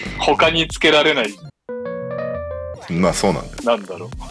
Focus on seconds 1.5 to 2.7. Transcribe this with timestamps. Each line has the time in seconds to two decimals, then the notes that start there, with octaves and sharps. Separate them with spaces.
1.69 A#3 B4
1.85 F3 C#5
2.02 C3
2.11 D5
2.18 A#3 D#5
2.35 E2 D5
2.51 C5